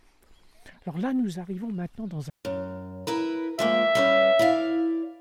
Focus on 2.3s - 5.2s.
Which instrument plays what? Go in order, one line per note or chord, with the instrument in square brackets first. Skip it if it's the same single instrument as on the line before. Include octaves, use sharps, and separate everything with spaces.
[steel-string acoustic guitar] F#2
E4 A#4 B4
[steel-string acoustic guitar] F3 G#3 A#3 [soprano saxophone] E5
[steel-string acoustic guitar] G3 C#4 B4
E4 D5 F5